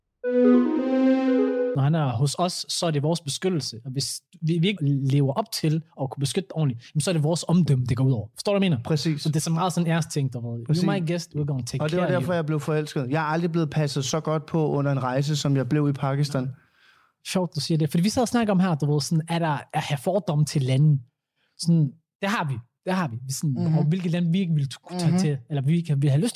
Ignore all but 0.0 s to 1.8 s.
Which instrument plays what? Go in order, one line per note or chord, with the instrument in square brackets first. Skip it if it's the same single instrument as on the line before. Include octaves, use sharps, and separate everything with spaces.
[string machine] B3 [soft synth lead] B4
[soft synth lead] B4
G#4
F4
[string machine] C4 [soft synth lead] D#4
[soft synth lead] C5
C5
C5
C5
B4
G#4
B4